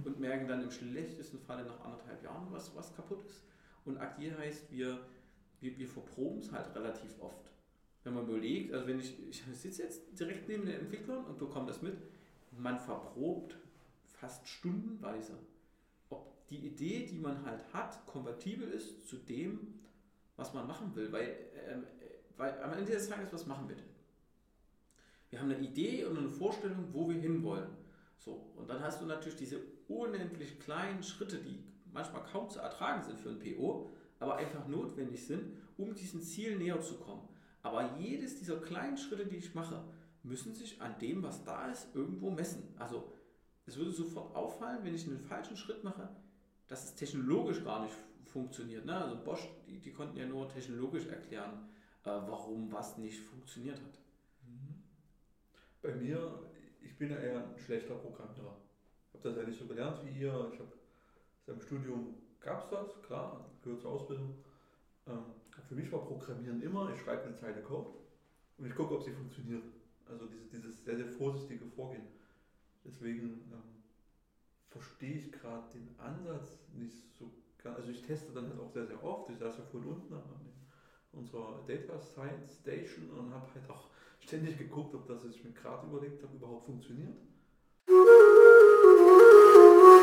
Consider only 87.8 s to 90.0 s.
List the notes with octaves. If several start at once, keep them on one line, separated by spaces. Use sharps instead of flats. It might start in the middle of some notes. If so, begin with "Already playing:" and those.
F#4
A#4
G#4
A#4
G#4
F#4
F4
F#4
A#4
G#4
F4
F#4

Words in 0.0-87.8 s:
und merken dann im schlechtesten Falle nach anderthalb Jahren, was, was kaputt ist. Und agil heißt, wir, wir, wir verproben es halt relativ oft. Wenn man überlegt, also wenn ich, ich sitze jetzt direkt neben den Entwicklern und bekomme das mit, man verprobt fast stundenweise die Idee, die man halt hat, kompatibel ist zu dem, was man machen will. Weil, ähm, weil am Ende des Tages, was machen wir denn? Wir haben eine Idee und eine Vorstellung, wo wir hinwollen. So, und dann hast du natürlich diese unendlich kleinen Schritte, die manchmal kaum zu ertragen sind für ein PO, aber einfach notwendig sind, um diesem Ziel näher zu kommen. Aber jedes dieser kleinen Schritte, die ich mache, müssen sich an dem, was da ist, irgendwo messen. Also es würde sofort auffallen, wenn ich einen falschen Schritt mache, dass es technologisch gar nicht funktioniert. Ne? Also Bosch, die, die konnten ja nur technologisch erklären, äh, warum was nicht funktioniert hat. Bei mir, ich bin ja eher ein schlechter Programmierer. Ich habe das ja nicht so gelernt wie ihr. Ich habe im Studium gab es das, klar, gehört zur Ausbildung. Ähm, für mich war Programmieren immer, ich schreibe eine Zeile Code und ich gucke, ob sie funktioniert. Also dieses, dieses sehr, sehr vorsichtige Vorgehen. Deswegen ähm, verstehe ich gerade den Ansatz nicht so ganz. Also ich teste dann halt auch sehr, sehr oft. Ich saß ja vorhin unten an unserer Data Science Station und habe halt auch ständig geguckt, ob das, was ich mir gerade überlegt habe, überhaupt funktioniert.